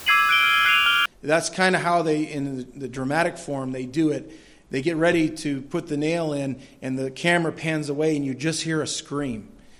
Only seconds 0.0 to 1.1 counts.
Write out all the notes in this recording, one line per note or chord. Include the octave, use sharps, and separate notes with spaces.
D6 E6 G#6 C7 D#7 F#7
F#6 D7 G7
F6 G7
E6 F#6 C7 D7 D#7 F7
F6 G7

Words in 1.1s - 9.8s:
that's kind of how they, in the, the dramatic form, they do it. They get ready to put the nail in, and the camera pans away, and you just hear a scream